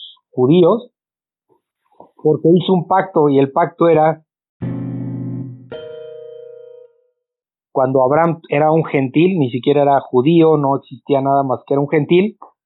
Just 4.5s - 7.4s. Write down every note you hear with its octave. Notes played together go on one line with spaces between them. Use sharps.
B2 F3 A3 C4 C#4
A#4 B4 D#5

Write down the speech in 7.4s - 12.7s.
cuando Abraham era un gentil, ni siquiera era judío, no existía nada más que era un gentil,